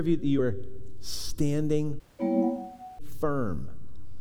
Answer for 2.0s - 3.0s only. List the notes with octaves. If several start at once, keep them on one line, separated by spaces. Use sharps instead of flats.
G3 A#3 B3 E4 C#5
F#5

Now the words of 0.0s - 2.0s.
of you that you are standing